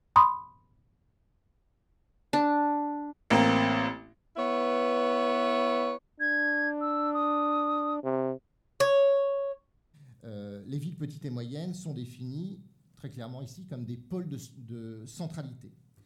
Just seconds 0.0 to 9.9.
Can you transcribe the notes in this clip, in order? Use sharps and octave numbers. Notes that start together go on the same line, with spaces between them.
B5 C6 D#6
D4
A1 A#3 C4
B3 E4 B4 C#5
D4 G#6
E6
D#6
C3
C#5